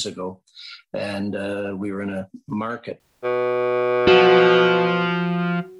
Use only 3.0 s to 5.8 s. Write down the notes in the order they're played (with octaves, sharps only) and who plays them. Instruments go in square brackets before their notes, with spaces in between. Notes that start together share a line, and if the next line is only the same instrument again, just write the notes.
[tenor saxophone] B2
[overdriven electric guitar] F3 [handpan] F#4